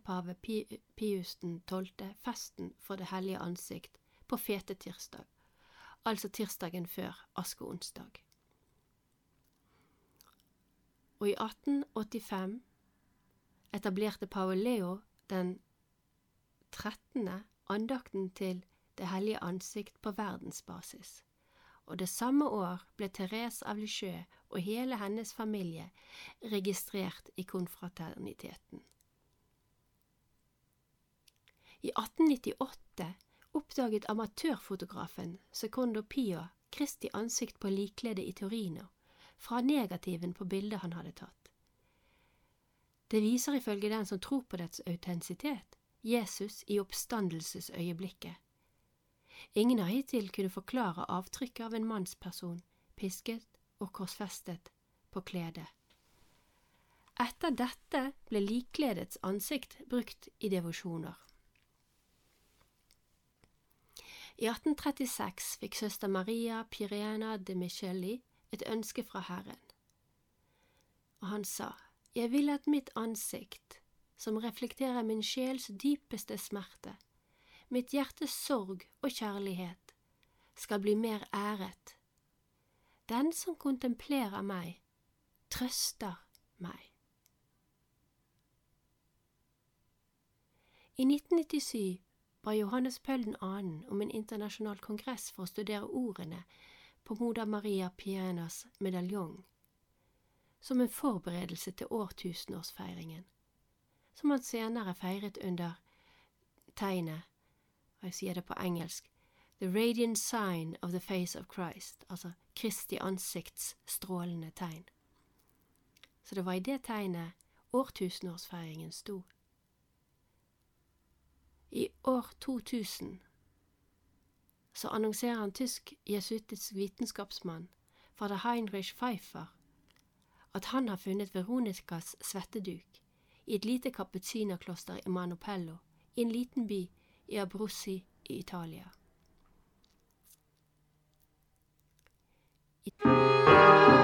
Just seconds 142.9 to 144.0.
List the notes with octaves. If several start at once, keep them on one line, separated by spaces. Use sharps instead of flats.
C3 G#4
D#3 G3
C3